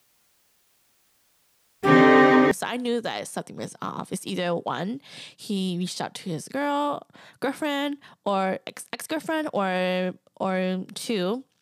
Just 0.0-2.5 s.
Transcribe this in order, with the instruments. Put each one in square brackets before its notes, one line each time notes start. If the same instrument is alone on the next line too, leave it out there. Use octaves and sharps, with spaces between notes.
[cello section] D3 C4 D#4 [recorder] G4